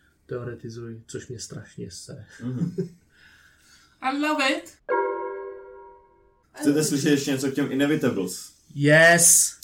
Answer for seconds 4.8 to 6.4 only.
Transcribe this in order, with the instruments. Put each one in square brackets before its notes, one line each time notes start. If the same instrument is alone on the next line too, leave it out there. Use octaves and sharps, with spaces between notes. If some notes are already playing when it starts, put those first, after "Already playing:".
[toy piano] F4 G4 B4 D5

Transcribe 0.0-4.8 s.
Teoretizuj, což mě strašně se. Mhm. I love it.